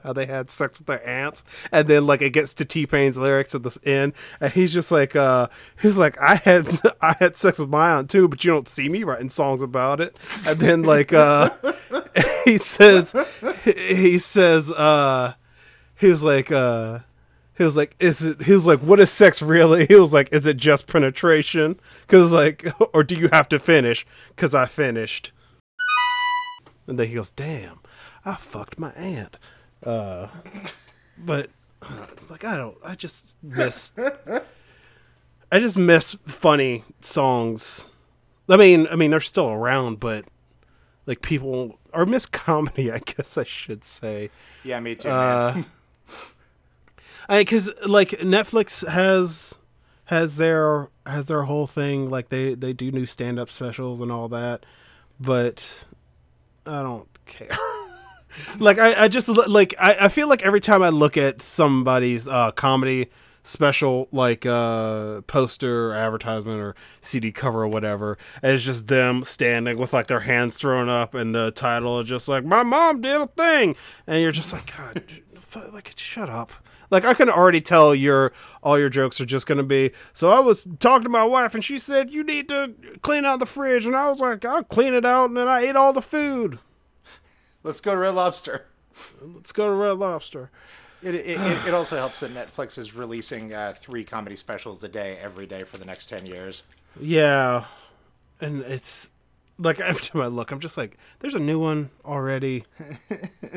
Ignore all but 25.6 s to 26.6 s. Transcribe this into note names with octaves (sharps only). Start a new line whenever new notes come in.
F#6
D#6
B5